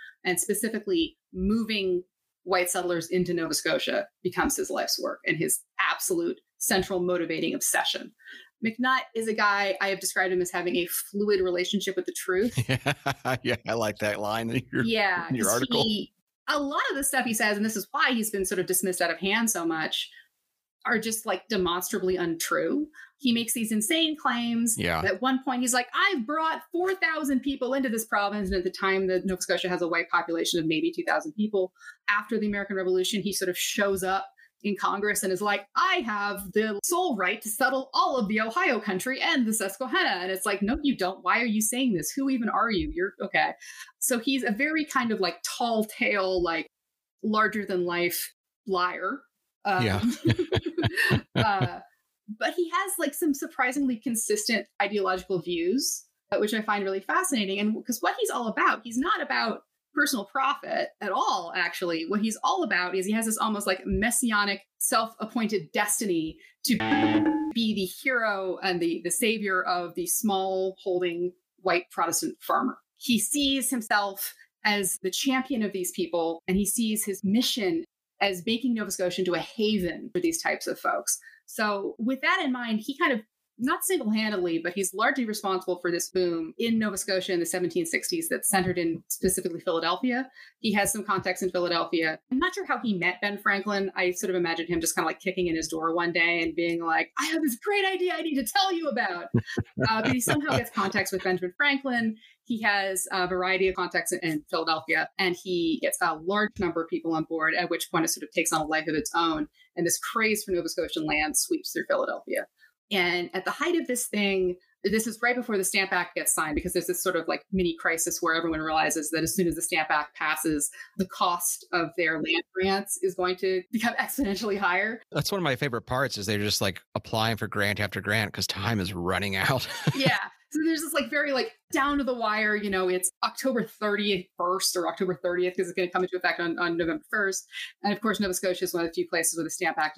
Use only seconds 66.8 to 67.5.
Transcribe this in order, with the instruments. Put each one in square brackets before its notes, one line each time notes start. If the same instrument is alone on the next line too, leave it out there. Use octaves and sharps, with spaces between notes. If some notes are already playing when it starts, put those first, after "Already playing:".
Already playing: [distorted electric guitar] A2
[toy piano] D4
D#4
D#4
D#4